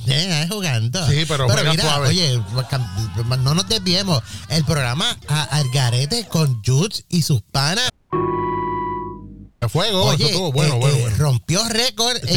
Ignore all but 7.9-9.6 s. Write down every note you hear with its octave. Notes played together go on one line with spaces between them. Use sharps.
G#1 G2 D#3 F4 F#4 B5 C#6